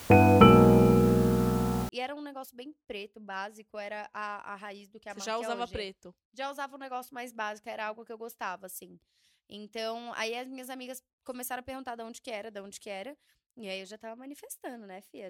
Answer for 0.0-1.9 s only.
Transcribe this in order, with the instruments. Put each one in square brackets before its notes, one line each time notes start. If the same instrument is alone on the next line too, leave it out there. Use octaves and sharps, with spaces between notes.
[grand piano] G2 B3 E4 F#5 D#7
B1 G#3 A#3 E6 D7 F#7